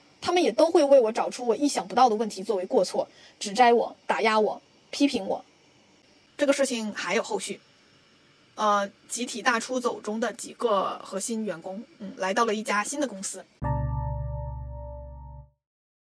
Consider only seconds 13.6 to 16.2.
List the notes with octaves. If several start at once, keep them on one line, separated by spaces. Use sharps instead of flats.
C2 A#2 C#3 D5 A5 A#5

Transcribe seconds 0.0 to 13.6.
他们也都会为我找出我意想不到的问题作为过错，指摘我、打压我、批评我。这个事情还有后续。呃，集体大出走中的几个核心员工，嗯，来到了一家新的公司，